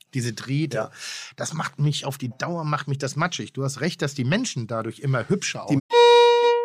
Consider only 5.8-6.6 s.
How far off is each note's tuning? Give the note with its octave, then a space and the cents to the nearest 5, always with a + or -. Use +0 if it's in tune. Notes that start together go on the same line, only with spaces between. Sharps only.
A#4 +40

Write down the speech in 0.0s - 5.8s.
diese Drähte. Ja. Das macht mich auf die Dauer, macht mich das matschig. Du hast recht, dass die Menschen dadurch immer hübscher Die aussehen.